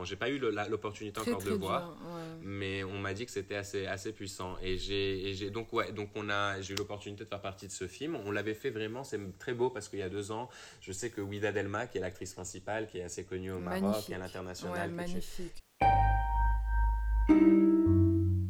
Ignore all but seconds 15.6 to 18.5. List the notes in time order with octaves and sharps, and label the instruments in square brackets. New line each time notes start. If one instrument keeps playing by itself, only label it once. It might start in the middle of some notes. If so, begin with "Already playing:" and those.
[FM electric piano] G#1 A#5 G6 [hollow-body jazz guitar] G5
[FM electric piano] G3 [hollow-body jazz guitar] D#4 E4
[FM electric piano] F#2